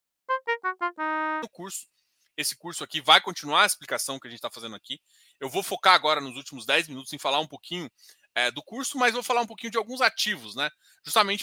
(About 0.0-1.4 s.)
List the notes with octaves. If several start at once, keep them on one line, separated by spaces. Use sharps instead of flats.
C5
A#4
F#4
F4
D#4